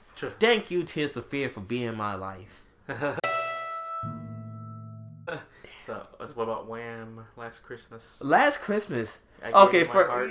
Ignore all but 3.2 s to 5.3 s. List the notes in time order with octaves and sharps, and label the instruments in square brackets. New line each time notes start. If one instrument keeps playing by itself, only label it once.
[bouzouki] E5
[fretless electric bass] A2 D#3 A#3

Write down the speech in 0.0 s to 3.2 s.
Sure. Thank you, Tears for Fear, for being my life.